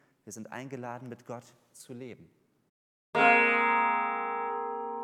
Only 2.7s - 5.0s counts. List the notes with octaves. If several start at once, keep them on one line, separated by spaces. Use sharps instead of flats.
G#3 A#3 C4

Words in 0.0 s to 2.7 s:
Wir sind eingeladen, mit Gott zu leben.